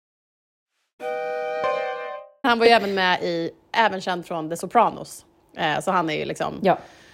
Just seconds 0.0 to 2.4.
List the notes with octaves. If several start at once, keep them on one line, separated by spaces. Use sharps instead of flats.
B4 D#5 G5
C5 D5 C6